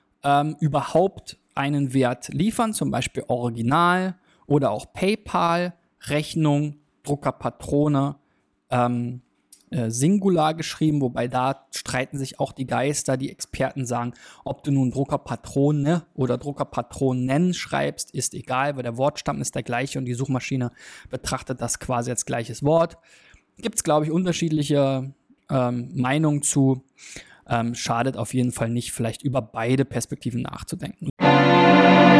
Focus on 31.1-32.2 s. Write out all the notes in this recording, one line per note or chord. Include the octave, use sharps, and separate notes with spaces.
C#3 F#3 B3 D4 F4